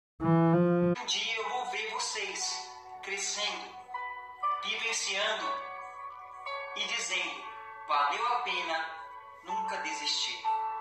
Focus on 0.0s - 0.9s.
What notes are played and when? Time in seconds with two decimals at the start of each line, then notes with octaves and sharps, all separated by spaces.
0.22 E3
0.54 F3